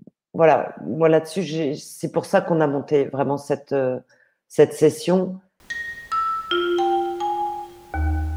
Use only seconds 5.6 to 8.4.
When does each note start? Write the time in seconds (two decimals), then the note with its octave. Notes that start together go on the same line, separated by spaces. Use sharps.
5.70 A#6
6.12 E6
6.51 F4
6.78 G5
7.20 G#5
7.94 D#2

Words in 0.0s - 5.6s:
voilà, moi là-dessus, c'est pour ça qu'on a monté vraiment cette, euh, cette session